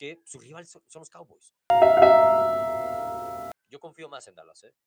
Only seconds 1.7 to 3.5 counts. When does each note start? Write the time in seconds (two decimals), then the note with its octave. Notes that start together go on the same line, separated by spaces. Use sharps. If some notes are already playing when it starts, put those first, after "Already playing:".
Already playing: F5 A#5
1.82 E5
1.97 F5
2.02 E5